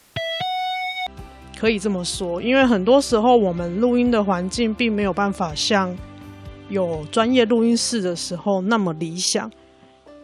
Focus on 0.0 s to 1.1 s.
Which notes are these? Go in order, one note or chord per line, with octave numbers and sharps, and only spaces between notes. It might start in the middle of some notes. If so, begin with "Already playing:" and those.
E5
F#5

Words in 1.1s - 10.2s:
可以这么说。因为很多时候我们录音的环境并没有办法像。有专业录音室的时候那么理想，